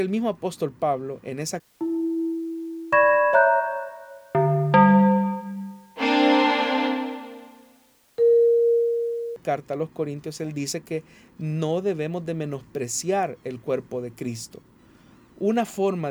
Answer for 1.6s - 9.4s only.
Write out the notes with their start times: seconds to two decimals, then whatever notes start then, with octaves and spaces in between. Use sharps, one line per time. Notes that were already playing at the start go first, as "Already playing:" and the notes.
1.81 E4
2.92 D5 B5 C#6 G#6 A#6 E7
3.33 C#5 E5 A#5 F#6 G6
4.35 D3
4.74 G3
5.99 A#3 C4 D4
8.18 A#4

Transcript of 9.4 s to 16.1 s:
carta a los Corintios, él dice que no debemos de menospreciar el cuerpo de Cristo. Una forma